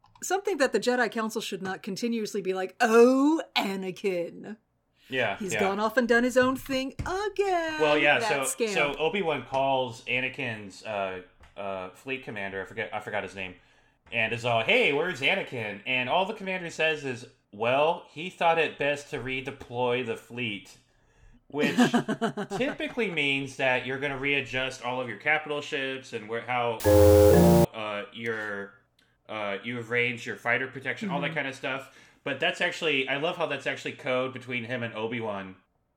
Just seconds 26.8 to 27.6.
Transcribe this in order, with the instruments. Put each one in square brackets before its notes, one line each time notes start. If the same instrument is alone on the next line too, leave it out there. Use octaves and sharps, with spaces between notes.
[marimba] F2 [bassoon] G#2
[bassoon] A#2 [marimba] D3 F3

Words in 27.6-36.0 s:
uh, your uh, you arrange your fighter protection, all Mm-hmm. that kind of stuff. But that's actually, I love how that's actually code between him and Obi Wan.